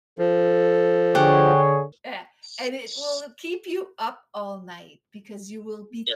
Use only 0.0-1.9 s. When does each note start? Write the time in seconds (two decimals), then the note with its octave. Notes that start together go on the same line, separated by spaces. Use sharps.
0.19 F3 A4
1.15 D3 G4 G#4 C#5 F#5